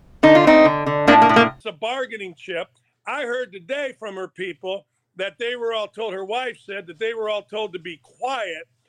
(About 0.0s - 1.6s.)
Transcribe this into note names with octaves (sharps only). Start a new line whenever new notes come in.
D3 D#4
F4
A3 C4 D#4
D3
D3
A2 A#3 D4
A#3
A2
A#3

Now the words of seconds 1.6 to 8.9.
is a bargaining chip. I heard today from her people that they were all told. Her wife said that they were all told to be quiet